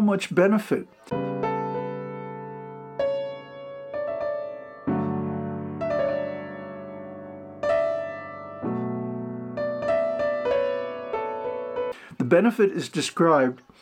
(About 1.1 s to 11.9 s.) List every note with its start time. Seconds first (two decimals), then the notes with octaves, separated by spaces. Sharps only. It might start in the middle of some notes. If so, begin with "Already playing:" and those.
1.11 C#3 G3 B3 B4
1.43 A4
1.74 B4
2.99 C#5
3.94 D5
4.07 E5
4.21 D5
4.87 G2 D3 F#3 A3
5.81 E5
5.90 D5
5.99 C#5
6.08 D5
7.63 D5
7.69 E5
8.63 B2 F#3 A3
9.57 D5
9.82 D5
9.88 E5
10.19 D5
10.45 B4
10.51 C#5
11.13 A4
11.44 B4
11.76 B4